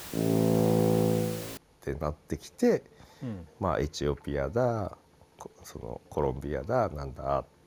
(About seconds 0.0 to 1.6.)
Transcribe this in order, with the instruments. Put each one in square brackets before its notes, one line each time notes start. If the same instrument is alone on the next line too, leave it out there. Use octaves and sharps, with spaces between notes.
[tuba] A1